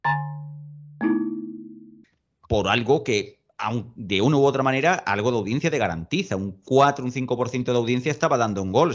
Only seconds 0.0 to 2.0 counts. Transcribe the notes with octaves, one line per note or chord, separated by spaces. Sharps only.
D3 G#5 A#5 C6 A6
A3 B3 D#4 E4